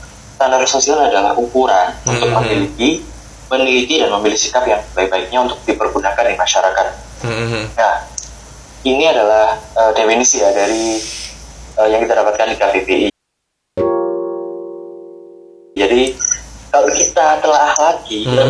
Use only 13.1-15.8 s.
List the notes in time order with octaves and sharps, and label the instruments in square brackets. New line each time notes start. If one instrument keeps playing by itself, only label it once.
[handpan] F4 G4 A#4 C#5